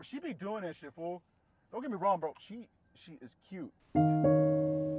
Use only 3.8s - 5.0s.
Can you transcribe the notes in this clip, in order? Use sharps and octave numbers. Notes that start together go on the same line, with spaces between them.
D#3 F5
D#3 C#5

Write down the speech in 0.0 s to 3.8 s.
But she be doing that shit, fool. Don't get me wrong, bro. She she is cute.